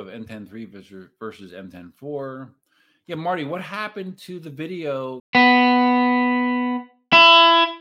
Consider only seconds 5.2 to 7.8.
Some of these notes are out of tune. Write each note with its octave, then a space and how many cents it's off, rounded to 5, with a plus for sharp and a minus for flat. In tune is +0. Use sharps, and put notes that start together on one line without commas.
B3 +5
E4 +25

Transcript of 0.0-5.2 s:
of M10.3 versus M10.4? Yeah, Marty, what happened to the video